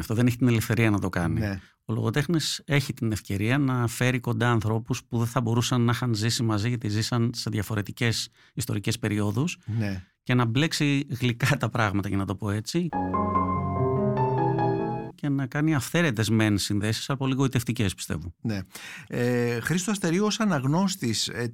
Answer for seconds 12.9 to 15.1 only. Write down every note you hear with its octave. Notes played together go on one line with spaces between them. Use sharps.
F#2 G#5
G#3 C6
F#2 C6
C#3
C3
G#3
C3 A5
E3 G#5
C3 G#5
A3